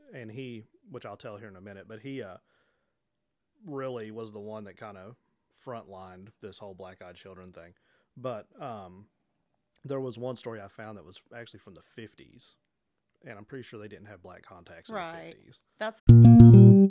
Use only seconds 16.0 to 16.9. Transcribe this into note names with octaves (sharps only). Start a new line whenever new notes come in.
A#2
A#3
A#2
G3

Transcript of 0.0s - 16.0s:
and he, which I'll tell here in a minute, but he uh, really was the one that kind of frontlined this whole black eyed children thing. But um, there was one story I found that was actually from the 50s, and I'm pretty sure they didn't have black contacts in Right. the 50s. That's